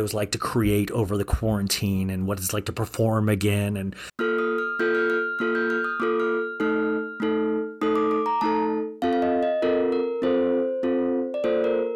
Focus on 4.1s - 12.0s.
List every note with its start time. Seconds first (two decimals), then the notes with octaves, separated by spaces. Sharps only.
4.19 A#3 F4 A4 F6
4.38 D#6
4.58 F6
4.79 A#3 F4 A4 G6
4.95 F6
5.10 F6
5.39 A#3 F4 A4 F6
5.55 G6
5.70 F6
5.84 D#6
6.00 A#3 F4 A4 D6
6.20 F6
6.60 A3 D#4 A4 F6
7.20 A3 D#4 A4
7.81 A3 D#4 A4 D#6
7.96 D6
8.11 D6
8.26 A#5
8.41 A3 D#4 A4 A5
9.02 C4 F4 A4 F5
9.13 F5
9.22 D#5
9.43 D#5
9.62 C4 F4 A4 A#4
9.92 A#4
10.22 C4 F4 A4 C5
10.83 C4 F4 A4
11.34 D5
11.44 A#3 F4 A4 C5
11.64 A#4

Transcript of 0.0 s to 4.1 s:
it was like to create over the quarantine and what it's like to perform again. And